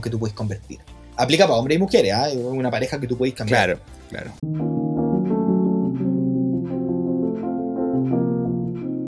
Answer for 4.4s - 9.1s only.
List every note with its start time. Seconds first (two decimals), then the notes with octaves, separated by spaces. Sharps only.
4.43 D#3
4.60 A#3 C#4 F4
4.77 D#3
4.95 A#3 C#4 F4
5.13 F#3
5.30 A3 C#4
5.48 F#3
5.65 A3 C#4
5.82 C3
6.00 F#3 C4
6.17 C3
6.35 F#3 C4
6.53 F3
6.70 C4 F#4
6.88 F3
7.05 C4 F#4
7.22 A3
7.41 C4 F4 A4
7.58 A3
7.76 C4 F4 A4
7.93 C3
8.11 F3 A#3
8.29 C3
8.45 F3 A#3
8.64 F3
8.81 C4 D#4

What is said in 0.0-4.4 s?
que tú podéis convertir. Aplica para hombres y mujeres. Es una pareja que tú podéis cambiar. Claro, claro.